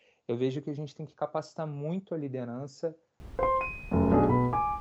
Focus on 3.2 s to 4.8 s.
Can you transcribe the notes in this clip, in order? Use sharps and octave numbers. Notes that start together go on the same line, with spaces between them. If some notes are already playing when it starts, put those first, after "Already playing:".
C5 C6
D#7
F1 F#2
B1 D4 G#4
B2 B5
G#5 D6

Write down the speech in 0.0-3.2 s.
eu vejo que a gente tem que capacitar muito a liderança